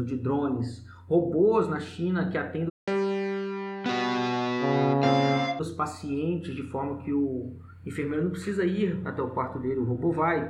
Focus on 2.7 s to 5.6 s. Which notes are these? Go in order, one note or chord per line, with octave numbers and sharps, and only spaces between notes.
G3
B3 F#4
C#3
A#2 C4 F5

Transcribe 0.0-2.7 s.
de drones, robôs na China que atendem